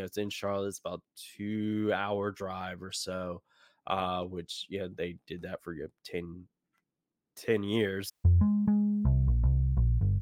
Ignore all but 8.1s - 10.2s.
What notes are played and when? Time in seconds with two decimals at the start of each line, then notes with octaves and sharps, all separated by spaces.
8.25 F2
8.41 G#3
8.68 G#3
9.05 C2
9.28 A#1
9.43 C2
9.77 A#1
10.01 G1